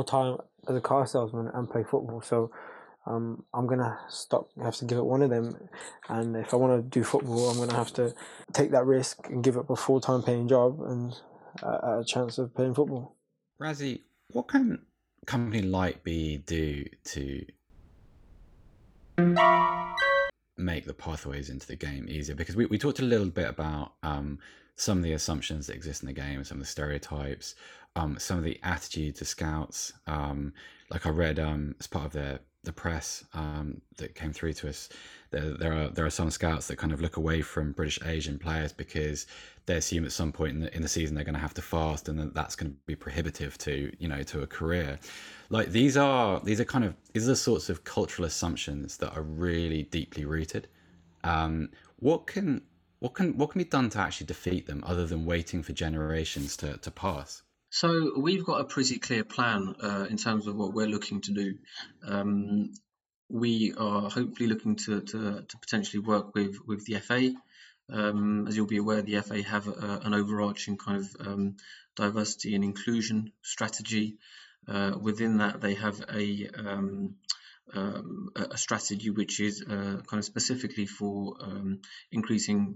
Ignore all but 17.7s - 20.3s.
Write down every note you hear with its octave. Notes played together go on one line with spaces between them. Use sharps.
F3
E5 F5 A#5 B5 C#6 D6
C#5 G6 B6